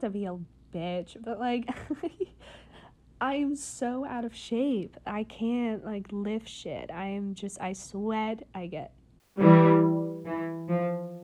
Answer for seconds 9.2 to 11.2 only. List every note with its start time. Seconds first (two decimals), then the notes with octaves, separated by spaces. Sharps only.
9.39 E3 G3
10.25 E3
10.68 F3